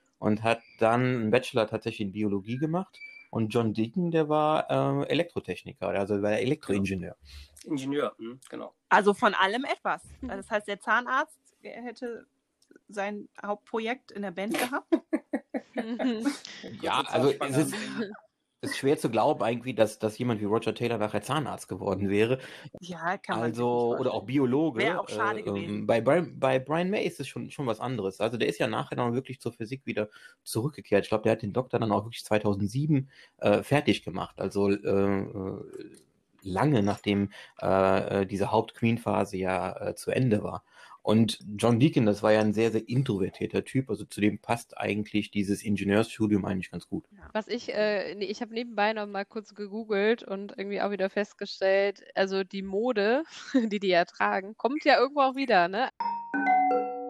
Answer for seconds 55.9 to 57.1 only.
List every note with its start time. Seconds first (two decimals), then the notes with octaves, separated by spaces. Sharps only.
56.00 A#5
56.34 C#4
56.46 F#5
56.71 B4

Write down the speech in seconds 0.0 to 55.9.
und hat dann einen Bachelor tatsächlich in Biologie gemacht. Und John Deacon, der war äh, Elektrotechniker, also war Elektroingenieur. Ingenieur, hm, genau. Also von allem etwas. Das heißt, der Zahnarzt er hätte sein Hauptprojekt in der Band gehabt. ja, also es ist, ist schwer zu glauben eigentlich, dass, dass jemand wie Roger Taylor nachher Zahnarzt geworden wäre. Ja, kann man Also, oder auch Biologe. Wäre auch schade Äh, gewesen. ähm, bei, Brian, bei Brian May ist es schon, schon was anderes. Also der ist ja nachher dann wirklich zur Physik wieder zurückgekehrt. Ich glaube, der hat den Doktor dann auch wirklich 2007 äh, fertig gemacht. Also äh, äh, lange nachdem äh, äh, diese Haupt-Queen-Phase ja äh, zu Ende war. Und John Deacon, das war ja ein sehr, sehr introvertierter Typ. Also zu dem passt eigentlich dieses Ingenieursstudium eigentlich ganz gut. Was ich, äh, nee, ich habe nebenbei noch mal kurz gegoogelt und irgendwie auch wieder festgestellt, also die Mode, die die ja tragen, kommt ja irgendwo auch wieder, ne?